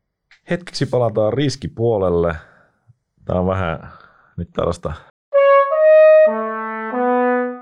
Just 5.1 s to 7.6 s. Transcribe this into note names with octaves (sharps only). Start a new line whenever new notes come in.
C#5
D#5
A3
B3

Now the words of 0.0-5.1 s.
hetkeksi palataan riskipuolelle. Tämä on vähän nyt tällaista